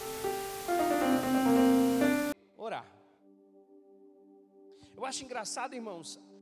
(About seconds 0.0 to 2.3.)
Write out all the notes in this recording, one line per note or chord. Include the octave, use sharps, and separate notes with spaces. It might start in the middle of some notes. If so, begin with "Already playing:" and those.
Already playing: G4 A4
G4
F4
D#4
D4
C4
C4
C4
C4
A#3
C4
D4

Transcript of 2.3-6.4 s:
orar. Eu acho engraçado, irmãos.